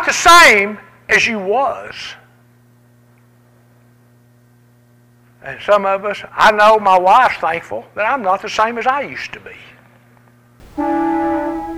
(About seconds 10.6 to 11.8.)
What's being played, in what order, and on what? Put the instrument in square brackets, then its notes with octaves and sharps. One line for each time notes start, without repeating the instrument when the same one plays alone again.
[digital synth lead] D4 [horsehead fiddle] E4 [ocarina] G#5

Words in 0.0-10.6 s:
the same as you was. And some of us, I know my wife's thankful that I'm not the same as I used to be.